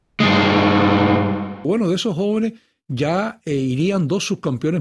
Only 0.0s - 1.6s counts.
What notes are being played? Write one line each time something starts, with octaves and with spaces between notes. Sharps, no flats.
G2 G#3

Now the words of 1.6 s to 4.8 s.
bueno, de esos jóvenes ya eh, irían dos subcampeones